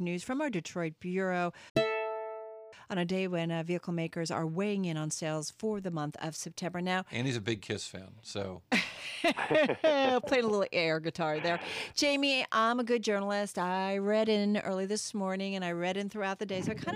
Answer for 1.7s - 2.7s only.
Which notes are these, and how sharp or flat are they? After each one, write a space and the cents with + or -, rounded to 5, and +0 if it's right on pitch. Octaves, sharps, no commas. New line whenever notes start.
A4 +0 E5 +0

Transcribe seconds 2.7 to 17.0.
on a day when uh, vehicle makers are weighing in on sales for the month of September. Now, and he's a big Kiss fan, so playing a little air guitar there. Jamie, I'm a good journalist. I read in early this morning and I read in throughout the day, so I kind